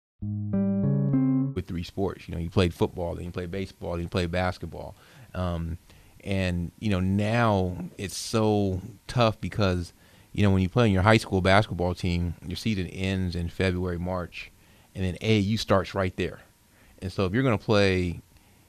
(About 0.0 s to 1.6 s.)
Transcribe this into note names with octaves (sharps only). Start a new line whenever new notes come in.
G#2
G3
C#3
C4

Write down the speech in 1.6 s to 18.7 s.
or three sports. You know, you played football, then you played baseball, then you played basketball. Um, and, you know, now it's so tough because, you know, when you play on your high school basketball team, your season ends in February, March, and then AAU starts right there. And so if you're going to play